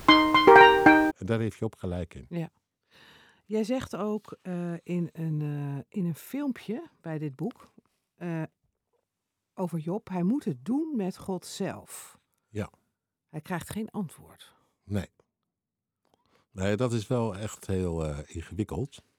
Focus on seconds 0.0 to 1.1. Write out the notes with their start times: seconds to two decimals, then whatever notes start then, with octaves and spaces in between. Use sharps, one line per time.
0.08 D#4 C6
0.35 C6
0.47 G4 A#4
0.56 G5
0.61 A#5
0.86 D#4 G5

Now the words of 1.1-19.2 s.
En daar heeft je op gelijk in. Jij zegt ook eh, in, een, eh, in een filmpje bij dit boek over Job, hij moet het doen met God zelf. Ja. Hij krijgt geen antwoord. Nee. Nee, dat is wel echt heel eh, ingewikkeld.